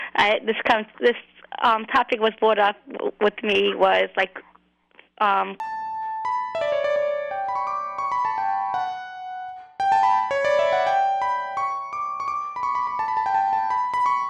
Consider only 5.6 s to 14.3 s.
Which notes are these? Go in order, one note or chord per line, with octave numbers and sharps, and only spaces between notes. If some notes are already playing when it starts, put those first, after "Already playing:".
Already playing: A5
B5
E5
D5
C#5
D5
D5
G5
B5
C#6
D6
C#6
B5
A5
G5
F#5
G5
A5
B5
C#5
D5
E5
F#5
G5
B5
C#6
D6
C#6
D6
B5
C#6
B5
B5
A5
B5
A5
G5
A5
A5
B5
B5
C#6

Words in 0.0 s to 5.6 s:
I, this comes, this um, topic was brought up with me was like um,